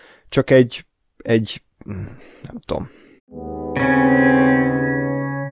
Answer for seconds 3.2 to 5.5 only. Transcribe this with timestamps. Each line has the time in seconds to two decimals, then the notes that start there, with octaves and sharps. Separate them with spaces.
3.30 D#2 G#3 B3
3.77 C#3 C4 C#4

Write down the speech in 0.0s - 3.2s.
csak egy, egy nem tudom,